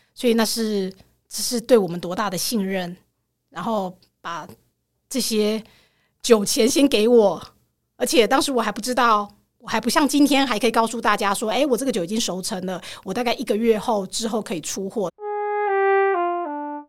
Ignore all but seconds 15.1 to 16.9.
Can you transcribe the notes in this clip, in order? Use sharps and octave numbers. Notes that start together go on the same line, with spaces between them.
G#4
G4
F4
D4